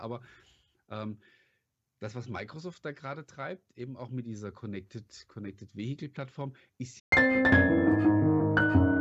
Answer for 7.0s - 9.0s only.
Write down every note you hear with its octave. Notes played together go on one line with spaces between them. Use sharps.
C7
C4 A6
C4
A6
F#2 G#6
E3
G#2
G#2
D#3
G#2
D#4 F#6
F#2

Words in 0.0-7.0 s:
Aber ähm, das, was Microsoft da gerade treibt, eben auch mit dieser Connected, Connected Vehicle Plattform, ist